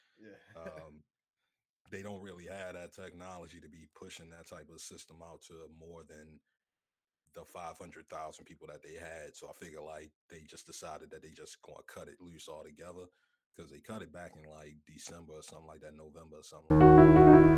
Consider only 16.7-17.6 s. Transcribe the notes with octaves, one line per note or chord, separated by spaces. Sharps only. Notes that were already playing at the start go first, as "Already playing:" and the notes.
Already playing: D#2 D#3
F#4
E4
F#4
D#4
E4